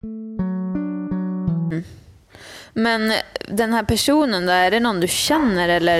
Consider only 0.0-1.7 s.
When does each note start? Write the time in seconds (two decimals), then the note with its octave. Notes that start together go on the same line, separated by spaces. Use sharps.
0.03 A3
0.39 F#3
0.75 D4
1.11 F#3
1.47 E3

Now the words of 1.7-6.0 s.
Men den här personen då, är det någon du känner eller?